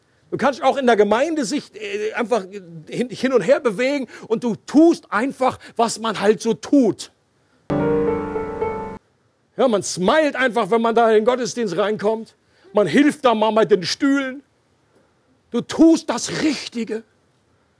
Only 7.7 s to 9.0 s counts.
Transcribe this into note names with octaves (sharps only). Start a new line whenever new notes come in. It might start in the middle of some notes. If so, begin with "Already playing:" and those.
Already playing: F2 D3 G3 D4 C#5
A#4
A4
A4
A4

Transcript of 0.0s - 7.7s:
Du kannst auch in der Gemeinde sich äh, einfach hin und her bewegen und du tust einfach, was man halt so tut.